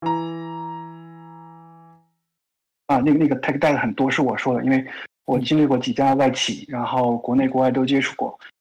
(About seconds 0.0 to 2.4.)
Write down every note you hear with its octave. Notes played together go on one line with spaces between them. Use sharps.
E3 A#5